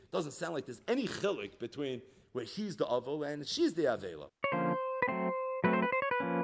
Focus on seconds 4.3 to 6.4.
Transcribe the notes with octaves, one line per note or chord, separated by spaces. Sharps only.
C#5
D3 F3 A#3 C#4 C5
B4
F#3 A3 C4 C5
F#3 A3 C4 B4
C5
B4
C5
C#5
B4
F3 A#3 C#4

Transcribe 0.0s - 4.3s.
Doesn't sound like there's any chilik between where he's the Avel and she's the Avela,